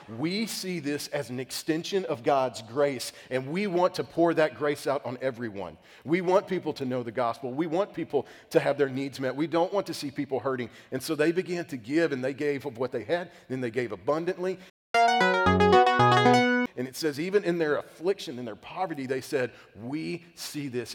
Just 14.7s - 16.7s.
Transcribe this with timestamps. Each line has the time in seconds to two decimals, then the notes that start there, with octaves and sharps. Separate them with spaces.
14.94 A#3 F5
15.08 F#5
15.20 F#3 B4
15.34 A#4
15.46 F#2 G#4
15.60 G#4
15.72 B3 F#4
15.86 F#4
15.99 B2 G#4
16.12 F#4
16.17 G#4
16.25 B3
16.34 F#5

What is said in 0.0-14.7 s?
we see this as an extension of God's grace, and we want to pour that grace out on everyone. We want people to know the gospel. We want people to have their needs met. We don't want to see people hurting. And so they began to give, and they gave of what they had, then they gave abundantly.